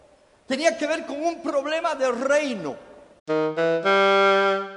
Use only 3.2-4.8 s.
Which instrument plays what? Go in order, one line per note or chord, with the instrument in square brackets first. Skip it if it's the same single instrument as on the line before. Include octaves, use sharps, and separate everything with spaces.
[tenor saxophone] D#3
E3
G3